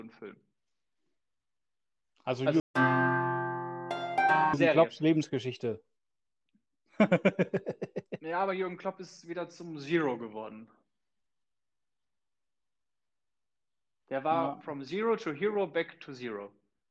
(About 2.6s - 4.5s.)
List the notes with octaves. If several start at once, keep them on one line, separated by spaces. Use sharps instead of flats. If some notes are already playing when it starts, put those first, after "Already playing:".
C3 F3
F5
G5
D#3 F#3